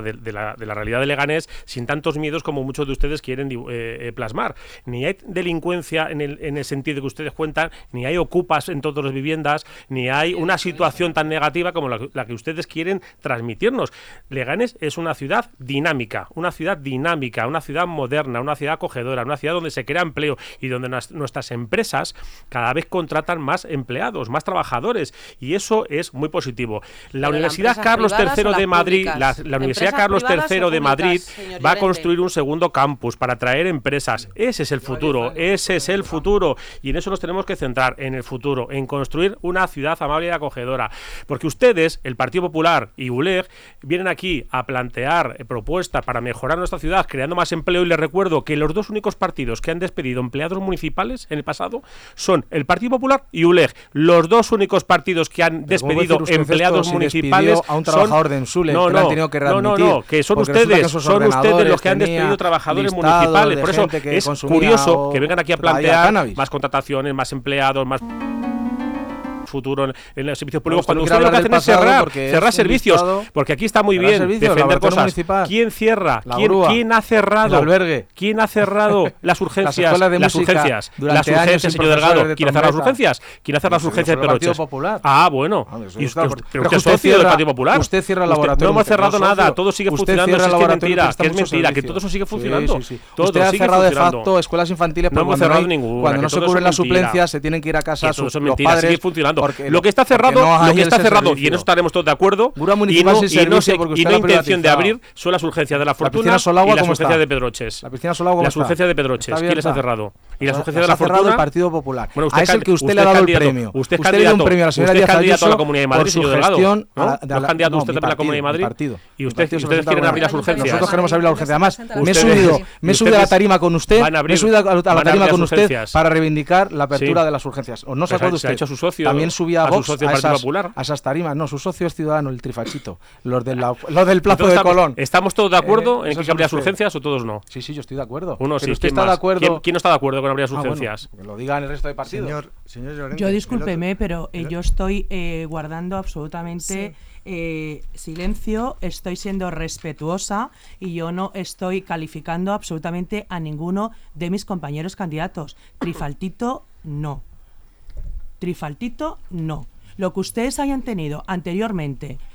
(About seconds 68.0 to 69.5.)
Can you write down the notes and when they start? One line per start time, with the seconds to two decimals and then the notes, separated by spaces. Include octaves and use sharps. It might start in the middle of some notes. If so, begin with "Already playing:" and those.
Already playing: A#3
68.09 D4 E4
68.20 C#4 D#4
68.42 B3 C#4
68.65 B3
68.79 C4 D4
68.94 C#4 D#4
69.09 D4 E4
69.24 C4 D4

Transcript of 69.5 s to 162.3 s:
futuro en, en los servicios públicos. Cuando ustedes lo que hacen es cerrar, cerrar es servicios. listado- Porque aquí está muy bien servicios, defender cosas. ¿Quién cierra? ¿Quién, grúa, quién ha cerrado? el albergue. ¿Quién ha cerrado las urgencias? escuelas de las urgencias. durante Las urgencias, en señor Delgado. de ¿Quién ha cerrado las. Urgencias? ¿Quién ha cerrado las urgencias de el Partido? Popular. Ah, bueno. Ah, Y usted, por- pero usted es usted socio del cierra- Partido Popular. usted cierra el Usted- laboratorio No hemos cerrado no nada, todo sigue Usted funcionando. cierra el es que es laboratorio mentira, que es mentira, que todo eso sigue Sí, funcionando. sí, sí. Todo Usted ha sigue cerrado de facto escuelas infantiles No hemos cerrado ninguna, Cuando que no se cubren las suplencias, se tienen que ir a casa Que sus todo eso es los mentira, padres. sigue funcionando. Lo que está cerrado, lo que está cerrado, y en eso estaremos todos de acuerdo, y no, usted intención de abrir son las urgencias de la fortuna y las ¿cómo urgencias de Pedroches. La piscina Solagua, ¿cómo Las urgencias de Pedroches. ¿Quién les ha cerrado? ¿Y las urgencias de la fortuna? el Partido Popular. Bueno, a el que usted, usted le ha dado el premio. Usted es le dio un premio a la señora usted es Díaz candidato a la Comunidad de por Madrid, su señor Delgado, gestión ¿no? a la- ¿No de es candidato no, usted mi para la Comunidad de Madrid? partido. Y usted, partido ustedes quieren a abrir las urgencias. Nosotros queremos abrir la urgencia. Además, me he subido, me he subido a la tarima con usted, a me he subido a la, a a tarima con usted para reivindicar la apertura Sí. de las urgencias. ¿O no se Pues acuerda se ha usted? hecho su socio También subía a a su Vox socio a esas, a esas tarimas. No, su socio es ciudadano, el trifachito. Los, de la, los del plazo de Colón. ¿Estamos todos de acuerdo Eh, en esos que abrir las urgencias o todos no? Sí, sí, yo estoy de acuerdo. Uno sí. usted ¿quién está de acuerdo. ¿Quién, no está de acuerdo con abrir las Ah, urgencias? que lo digan el resto de partidos. Señor, señor Llorente, Yo discúlpeme, pero eh, yo estoy eh, guardando absolutamente eh, silencio, estoy siendo respetuosa y yo no estoy calificando absolutamente a ninguno de mis compañeros candidatos. Trifaltito, no. Trifaltito, no. Lo que ustedes hayan tenido anteriormente